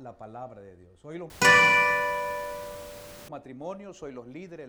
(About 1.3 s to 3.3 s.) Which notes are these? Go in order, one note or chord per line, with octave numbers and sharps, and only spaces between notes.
B4 D5